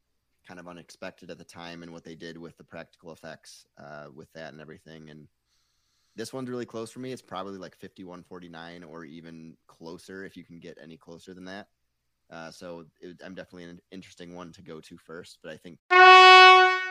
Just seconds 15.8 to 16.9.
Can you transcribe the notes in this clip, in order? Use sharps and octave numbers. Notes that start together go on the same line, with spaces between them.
F#4